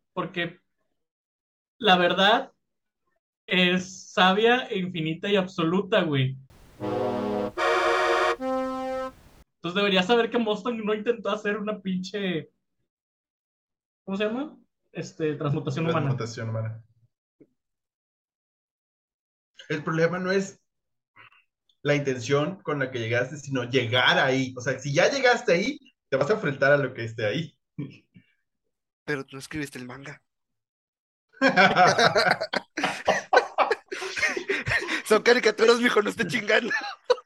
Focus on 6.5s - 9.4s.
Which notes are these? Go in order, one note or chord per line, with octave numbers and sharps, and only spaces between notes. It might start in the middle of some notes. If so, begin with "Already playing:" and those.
G#2 B2
F4 F#4 A#4 C#5 D#5 D6
C4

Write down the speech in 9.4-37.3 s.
Entonces deberías saber que Mustang no intentó hacer una pinche. ¿Cómo se llama? Este, transmutación humana. Transmutación humana. El problema no es la intención con la que llegaste, sino llegar ahí. O sea, si ya llegaste ahí, te vas a enfrentar a lo que esté ahí. Pero tú no escribiste el manga. Son caricaturas, mijo, no esté chingando.